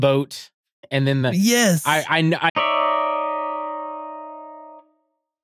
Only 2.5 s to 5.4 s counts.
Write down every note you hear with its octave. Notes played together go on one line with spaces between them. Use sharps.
D#4 C#5 D5 E5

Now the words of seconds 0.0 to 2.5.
boat, and then the Yes, I, I